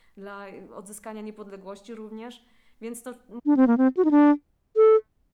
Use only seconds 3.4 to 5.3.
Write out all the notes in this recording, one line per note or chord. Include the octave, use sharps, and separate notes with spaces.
D4
C4
A#3
C4
F#4
D#4
D4
A4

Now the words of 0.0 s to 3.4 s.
dla odzyskania niepodległości również. Więc to,